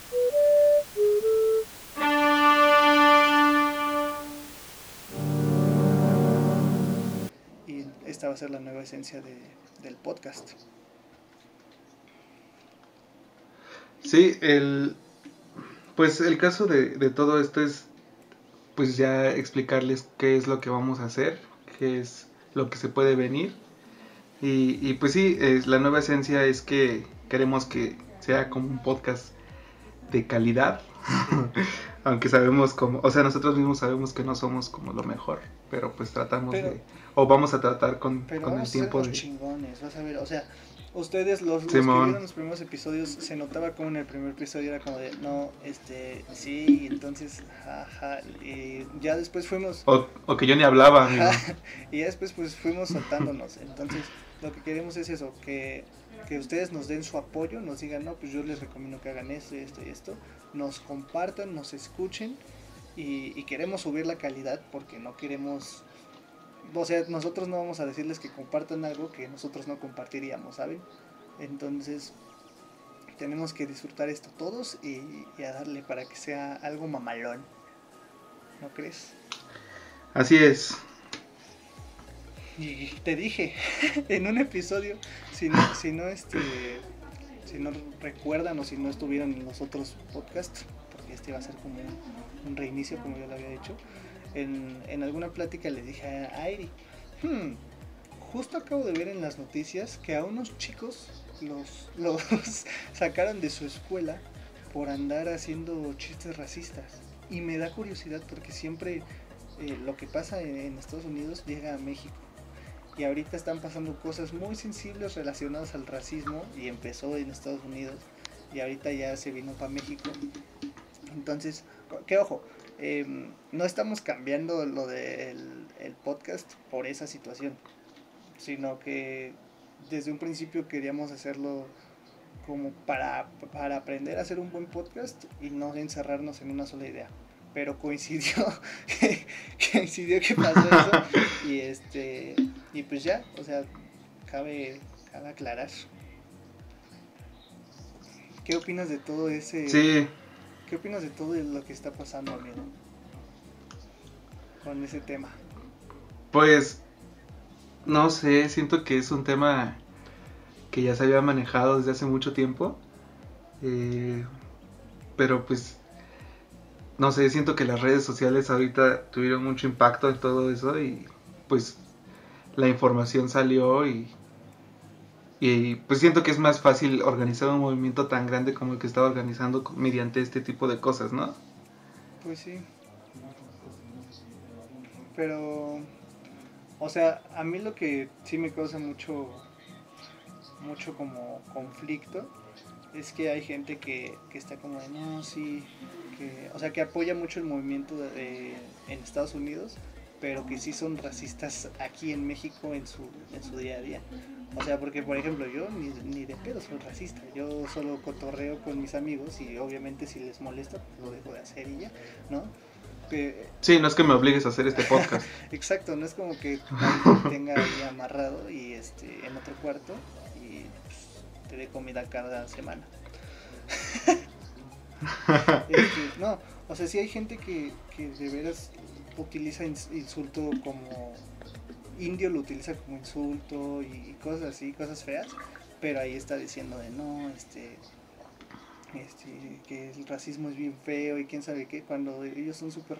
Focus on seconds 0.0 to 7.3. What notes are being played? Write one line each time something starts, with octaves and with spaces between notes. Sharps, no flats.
B4
D5
G#4
A4
D4 D5
A2 D3 F#3 G3 A#3